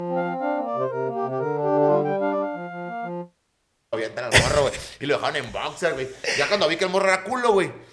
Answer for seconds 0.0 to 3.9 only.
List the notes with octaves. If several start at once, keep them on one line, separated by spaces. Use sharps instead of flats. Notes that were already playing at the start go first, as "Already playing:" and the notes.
Already playing: F3
C4
F5
C4
D4 F5
A#3
D5
C3
C5
C3 A#4
A#3
G4
C3
G4
D3 A#4
D4
G4
D3
G4
G3 F4
G3 G5
D4 F5
D5
D4 F5
F3
F3
A#3
F3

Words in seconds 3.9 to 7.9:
avientan al morro, güey. Y lo dejaron en boxer, güey. Ya cuando vi que el morro era culo, güey.